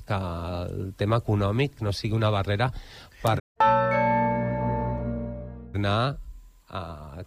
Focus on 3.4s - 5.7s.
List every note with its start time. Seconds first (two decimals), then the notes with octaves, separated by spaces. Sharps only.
3.60 B1 A#3 C#5 A5 E6
3.91 D5 C#7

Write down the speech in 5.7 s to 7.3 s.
anar a